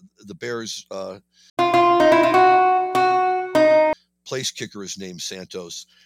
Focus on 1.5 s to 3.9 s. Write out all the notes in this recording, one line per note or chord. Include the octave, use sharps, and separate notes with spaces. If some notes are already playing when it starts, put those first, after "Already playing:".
F4
F4
D#4
E4
F4
F#4
F#4
D#4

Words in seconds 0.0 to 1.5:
the Bears uh,